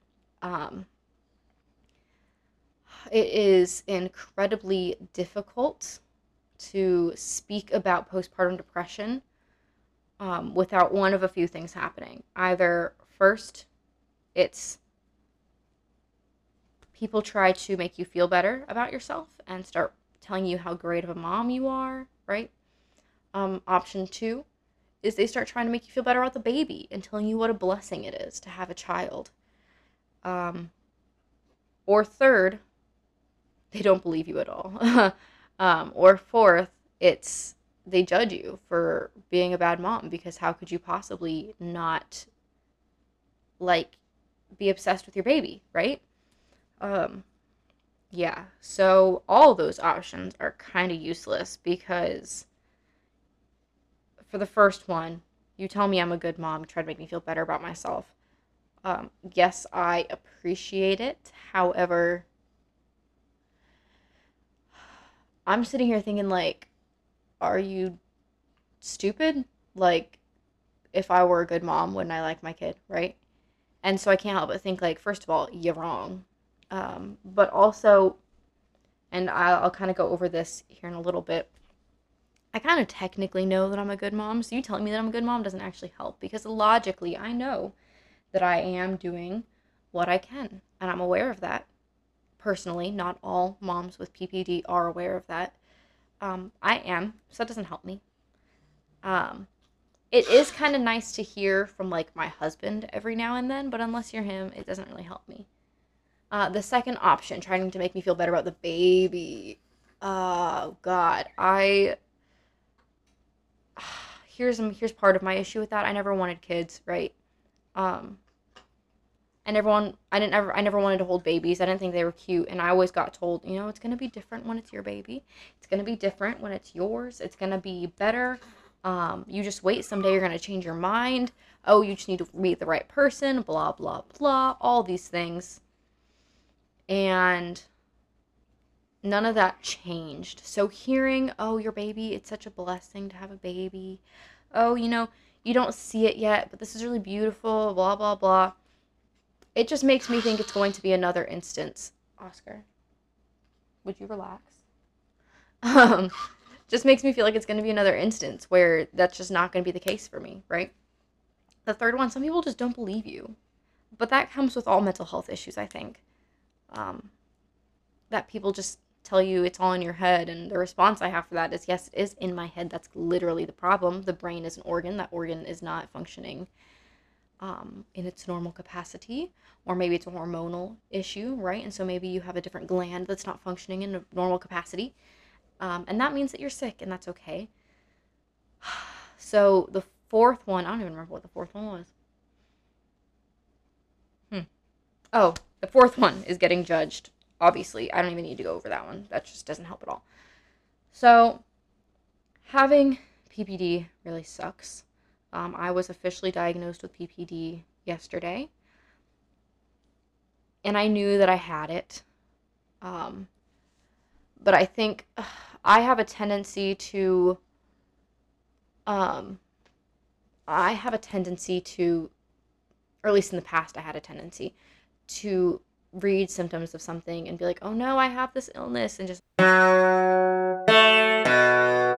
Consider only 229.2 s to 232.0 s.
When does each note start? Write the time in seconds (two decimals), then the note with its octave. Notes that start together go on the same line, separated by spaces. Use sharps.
229.39 F#3
230.68 A3
231.25 B2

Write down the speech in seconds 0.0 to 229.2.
Um, it is incredibly difficult to speak about postpartum depression um, without one of a few things happening. Either first, it's people try to make you feel better about yourself and start telling you how great of a mom you are, right? Um, option two is they start trying to make you feel better about the baby and telling you what a blessing it is to have a child. Um, or third, they don't believe you at all. um, or fourth, it's they judge you for being a bad mom because how could you possibly not like be obsessed with your baby, right? Um, yeah, so all those options are kind of useless because for the first one, you tell me I'm a good mom, try to make me feel better about myself. Um, yes, I appreciate it. However, I'm sitting here thinking, like, are you stupid? Like, if I were a good mom, wouldn't I like my kid, right? And so I can't help but think, like, first of all, you're wrong. Um, but also, and I'll, I'll kind of go over this here in a little bit. I kind of technically know that I'm a good mom, so you telling me that I'm a good mom doesn't actually help because logically I know that I am doing what I can, and I'm aware of that. Personally, not all moms with PPD are aware of that. Um, I am, so that doesn't help me. Um, it is kind of nice to hear from like my husband every now and then, but unless you're him, it doesn't really help me. Uh, the second option, trying to make me feel better about the baby. Oh God, I. Here's here's part of my issue with that. I never wanted kids, right? Um. I never want. I didn't ever. I never wanted to hold babies. I didn't think they were cute, and I always got told, you know, it's gonna be different when it's your baby. It's gonna be different when it's yours. It's gonna be better. Um, you just wait. Someday you're gonna change your mind. Oh, you just need to meet the right person. Blah blah blah. All these things and none of that changed. So hearing, oh, your baby, it's such a blessing to have a baby. Oh, you know, you don't see it yet, but this is really beautiful, blah, blah, blah. It just makes me think it's going to be another instance. Oscar, would you relax? Um, just makes me feel like it's going to be another instance where that's just not going to be the case for me, right? The third one, some people just don't believe you. But that comes with all mental health issues, I think um, that people just tell you it's all in your head and the response i have for that is yes it is in my head that's literally the problem the brain is an organ that organ is not functioning um, in its normal capacity or maybe it's a hormonal issue right and so maybe you have a different gland that's not functioning in a normal capacity um, and that means that you're sick and that's okay so the fourth one i don't even remember what the fourth one was Hmm. oh, the fourth one is getting judged. Obviously, I don't even need to go over that one. That just doesn't help at all. So, having PPD really sucks. Um, I was officially diagnosed with PPD yesterday, and I knew that I had it. Um, but I think I have a tendency to. Um, I have a tendency to, or at least in the past, I had a tendency to read symptoms of something and be like, oh no, I have this illness, and just